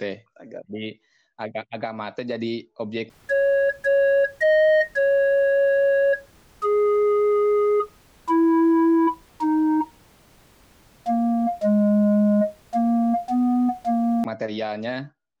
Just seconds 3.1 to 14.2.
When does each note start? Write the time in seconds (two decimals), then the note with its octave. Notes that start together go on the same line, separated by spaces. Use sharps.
3.30 C#5
3.85 C#5
4.41 D#5
4.96 C#5
6.63 G#4
8.29 E4
9.41 D#4
11.07 A#3
11.63 G#3
12.74 A#3
13.30 B3
13.86 A#3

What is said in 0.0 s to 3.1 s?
teh. agak di aga- agama teh jadi objek